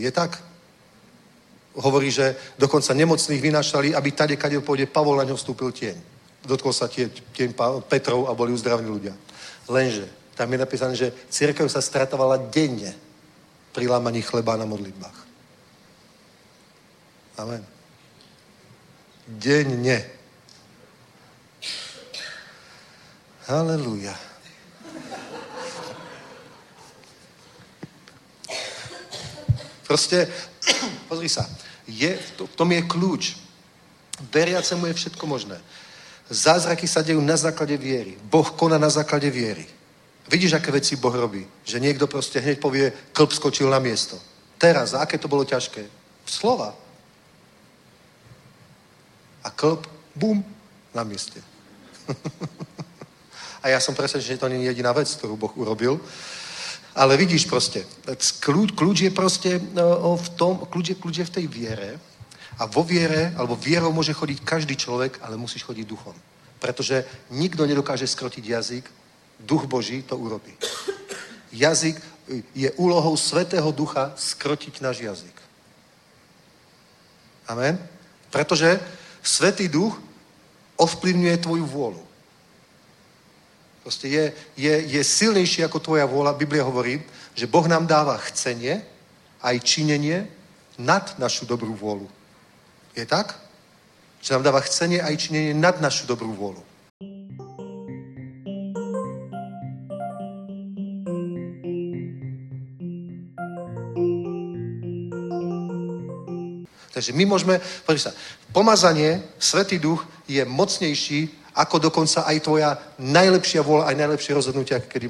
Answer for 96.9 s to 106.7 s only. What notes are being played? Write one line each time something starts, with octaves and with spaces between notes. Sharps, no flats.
G3
C3
G4
G3 A#4
C3
C3
G3
G3 A#4
C5
C3
G3 F5
C3
G3 D5
F5
D5
G3
G3
G3
F3 C5
C3
F3
C3
C3
C3
F3
C3
F3 F5
C5
A#2
A#4
F3 F4
F3 G4
A#2
F3
F3 A#4
F4
F3
G4
F3 A#4
A#4
C3
C5
F3 G4